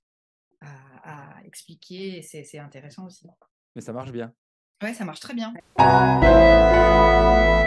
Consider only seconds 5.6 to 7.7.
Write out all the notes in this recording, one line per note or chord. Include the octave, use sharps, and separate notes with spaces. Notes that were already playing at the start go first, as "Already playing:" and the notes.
C2 F#4 B4 G#5 A#5
A1 A2 B3 E4 B4 C5 E5
F4 B4 F#5